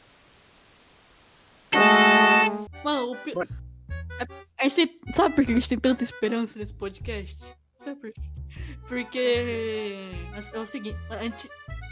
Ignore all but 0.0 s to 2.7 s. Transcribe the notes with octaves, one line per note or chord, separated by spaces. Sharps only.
G#3 A3 F#4 A4 D#5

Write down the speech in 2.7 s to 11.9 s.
Mano, o pi- a gente tem- Sabe por que a gente tem tanta esperança nesse podcast? Sabe por quê? Porque é o seguinte, a gente,